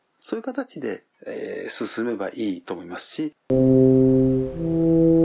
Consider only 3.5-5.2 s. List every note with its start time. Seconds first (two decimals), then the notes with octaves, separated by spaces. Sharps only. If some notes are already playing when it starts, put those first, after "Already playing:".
Already playing: C3
4.53 E3